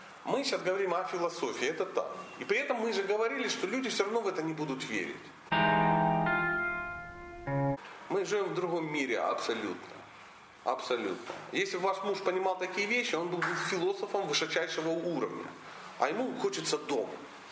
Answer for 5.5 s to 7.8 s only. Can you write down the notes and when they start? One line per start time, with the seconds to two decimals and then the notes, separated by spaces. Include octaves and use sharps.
5.52 E3 G#3 D#4 G4 A#5
6.26 F4
7.47 C#3